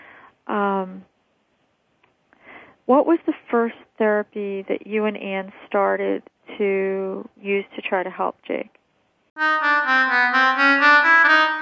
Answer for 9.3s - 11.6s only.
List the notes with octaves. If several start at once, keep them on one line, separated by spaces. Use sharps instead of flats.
D#4
D4
C4
B3
C4
C#4
D4
E4
D4
D#4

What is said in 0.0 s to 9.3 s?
Um, what was the first therapy that you and Ann started to use to try to help Jake?